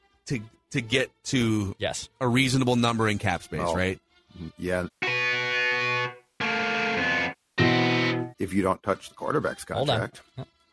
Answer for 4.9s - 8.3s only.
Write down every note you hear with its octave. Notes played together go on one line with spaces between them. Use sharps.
F#4 B4
A3 A#3
F2 B3
B2 E3 B3 C4 A#6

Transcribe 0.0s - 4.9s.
to to get to Yes. a reasonable number in cap space, Oh. right? Yeah.